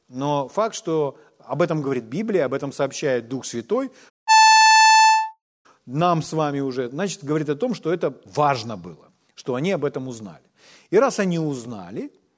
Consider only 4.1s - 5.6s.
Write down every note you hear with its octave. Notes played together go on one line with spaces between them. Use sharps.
A5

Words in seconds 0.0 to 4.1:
Но факт, что об этом говорит Библия, об этом сообщает Дух Святой,